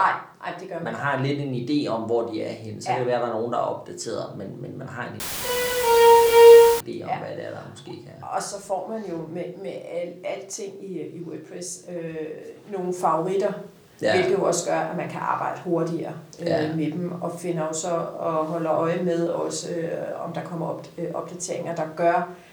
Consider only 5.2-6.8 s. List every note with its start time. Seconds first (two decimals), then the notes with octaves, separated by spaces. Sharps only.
5.42 B4
5.84 A#4
6.24 A#4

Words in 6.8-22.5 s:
idé om, Ja. hvad det er, der måske kan. Og så får man jo med, med al, alting i, i WordPress øh, nogle favoritter, Ja. hvilket jo også gør, at man kan arbejde hurtigere øh, ja. med dem, og finder jo så og holder øje med også, øh, om der kommer op, øh, opdateringer, der gør,